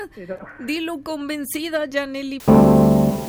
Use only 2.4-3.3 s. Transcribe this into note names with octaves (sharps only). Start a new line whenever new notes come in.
D2 G3 A3 C4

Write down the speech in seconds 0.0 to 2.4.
Pero dilo convencida, Janely.